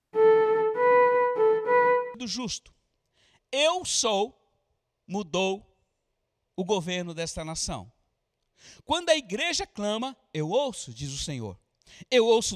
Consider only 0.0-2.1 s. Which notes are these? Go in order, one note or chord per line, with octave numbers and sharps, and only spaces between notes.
A4
B4
A4
B4